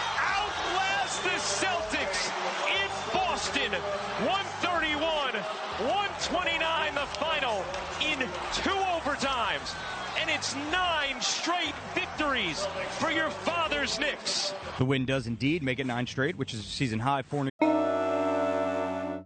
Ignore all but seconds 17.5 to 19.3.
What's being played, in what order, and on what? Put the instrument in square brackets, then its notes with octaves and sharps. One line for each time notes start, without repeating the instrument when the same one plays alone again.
[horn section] F#2 D4 [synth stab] D#4 [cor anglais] E5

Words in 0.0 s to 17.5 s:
outlast the Celtics in Boston. 131, 129 the final in two overtimes. And it's nine straight victories for your father's Knicks. The win does indeed make it nine straight, which is a season high for New